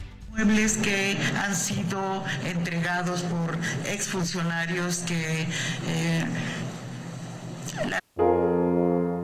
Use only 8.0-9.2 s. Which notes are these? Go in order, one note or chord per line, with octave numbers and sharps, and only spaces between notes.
F2 F4 G#4 A#4